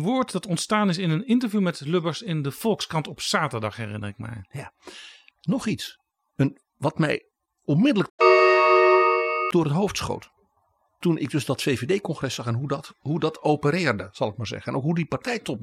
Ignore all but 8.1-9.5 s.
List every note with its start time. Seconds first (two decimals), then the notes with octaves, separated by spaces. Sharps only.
8.21 F#4 A#4 D#5 D6 D#6 C#7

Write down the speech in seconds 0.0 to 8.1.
woord dat ontstaan is in een interview met Lubbers in de Volkskrant op zaterdag, herinner ik mij. Ja. Nog iets. Een, wat mij onmiddellijk